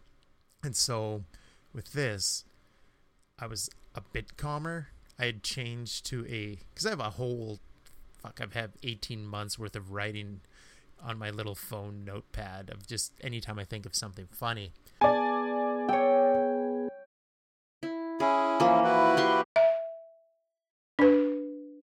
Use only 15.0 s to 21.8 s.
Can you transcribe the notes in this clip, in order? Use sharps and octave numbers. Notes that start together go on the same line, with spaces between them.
B3 G#4 D5 G#5 A5
C#5 G5 E6
E4
C#4 E4 G#4
E3 F3 A#3
E4 F#4 B4
G4 C6 C#6
E5
D4 B4